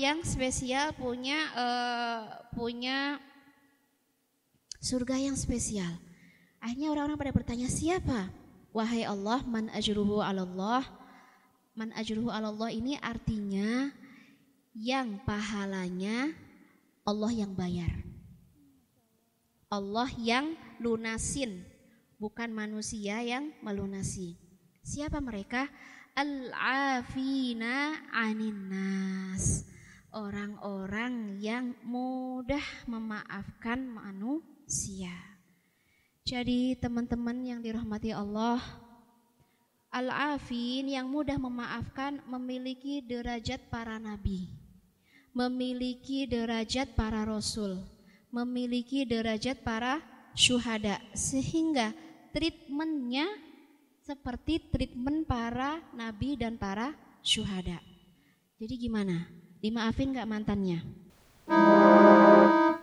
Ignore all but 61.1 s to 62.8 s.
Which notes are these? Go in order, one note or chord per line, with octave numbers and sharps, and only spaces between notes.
F3 G3 G#3 D#4 E4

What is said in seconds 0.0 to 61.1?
yang spesial, punya uh, punya surga yang spesial. Akhirnya orang-orang pada bertanya, siapa? Wahai Allah, man ajruhu Allah. Man ajruhu Allah ini artinya yang pahalanya Allah yang bayar. Allah yang lunasin, bukan manusia yang melunasi. Siapa mereka? Al-afina anin nas. Orang-orang yang mudah memaafkan manusia. Jadi teman-teman yang dirahmati Allah, al-afin yang mudah memaafkan memiliki derajat para nabi, memiliki derajat para rasul, memiliki derajat para syuhada sehingga treatmentnya seperti treatment para nabi dan para syuhada. Jadi gimana? Dimaafin gak mantannya?